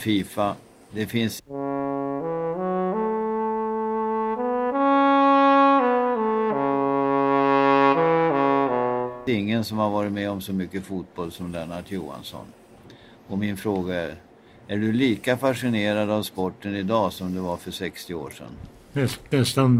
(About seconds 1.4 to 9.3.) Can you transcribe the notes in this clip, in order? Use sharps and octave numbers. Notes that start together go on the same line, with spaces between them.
C#3
E3
F#3
A3
B3
C#4
B3
A3
C#3
E3
C#3
B2